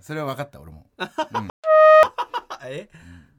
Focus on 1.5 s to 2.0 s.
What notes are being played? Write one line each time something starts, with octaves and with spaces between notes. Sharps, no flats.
D#5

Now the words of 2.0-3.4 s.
え？